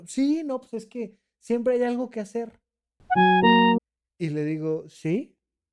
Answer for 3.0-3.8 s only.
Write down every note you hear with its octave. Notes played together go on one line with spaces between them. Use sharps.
F#5
F#3 G#5
A#3 A#5